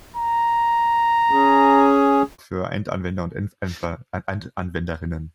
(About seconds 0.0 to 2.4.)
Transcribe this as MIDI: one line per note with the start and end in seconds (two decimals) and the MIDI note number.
0.17 1.91 82
1.31 2.22 61
1.31 2.22 68